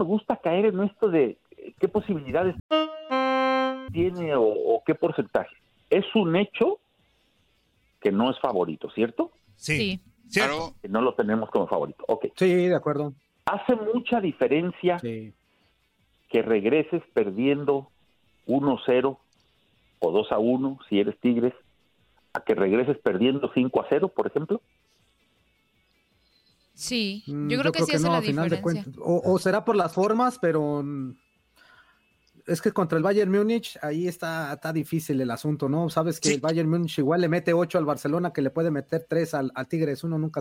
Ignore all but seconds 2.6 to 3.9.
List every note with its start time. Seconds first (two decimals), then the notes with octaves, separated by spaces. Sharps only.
2.71 D#4
3.11 C4